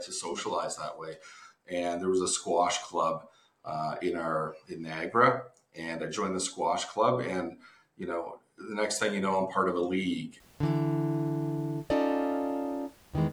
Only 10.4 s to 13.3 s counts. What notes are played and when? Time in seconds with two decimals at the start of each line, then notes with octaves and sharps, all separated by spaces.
10.60 D3 E3
11.90 C#4 D#4 F4 A4 D5 D#5
13.13 E2 D#3 E3 G#3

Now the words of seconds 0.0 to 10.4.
to socialize that way. And there was a squash club uh, in our in Niagara, and I joined the squash club. And you know, the next thing you know, I'm part of a league.